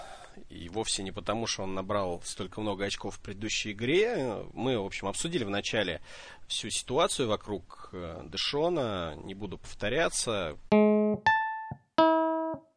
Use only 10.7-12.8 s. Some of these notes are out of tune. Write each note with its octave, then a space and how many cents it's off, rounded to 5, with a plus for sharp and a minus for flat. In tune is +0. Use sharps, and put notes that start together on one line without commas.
G#3 +30
A5 +0
E4 -40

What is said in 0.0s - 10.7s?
И вовсе не потому, что он набрал столько много очков в предыдущей игре. Мы, в общем, обсудили в начале всю ситуацию вокруг э, Дэшона. Не буду повторяться.